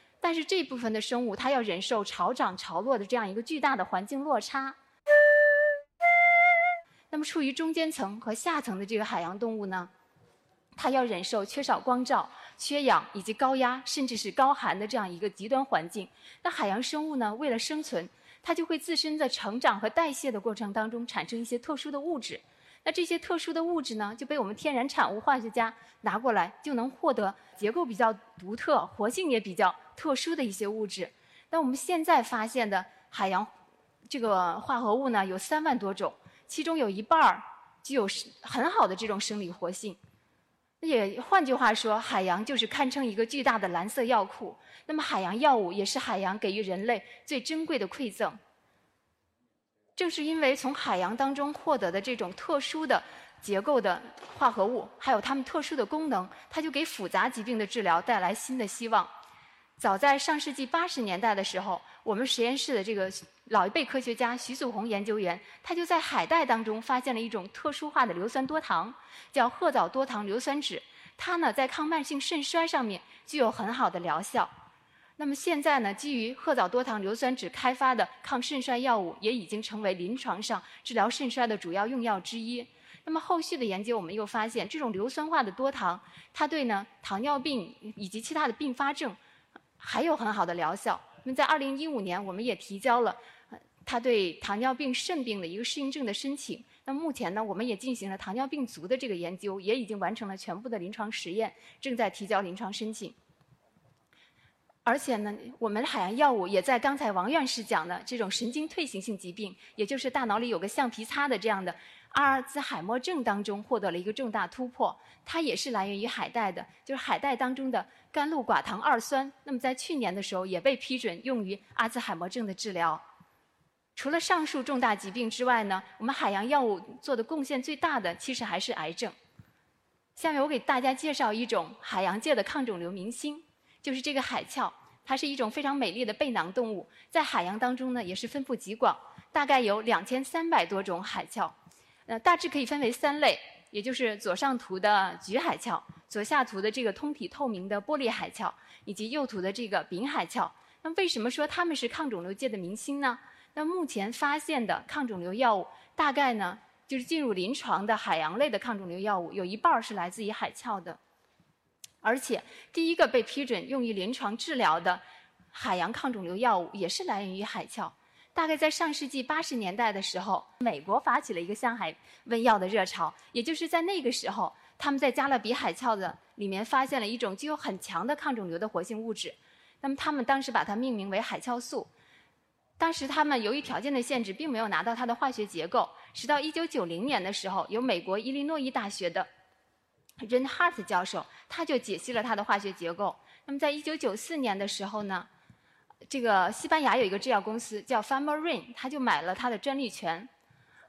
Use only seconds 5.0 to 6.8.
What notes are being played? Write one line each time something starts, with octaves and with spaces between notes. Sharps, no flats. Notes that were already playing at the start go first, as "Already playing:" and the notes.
D5
F5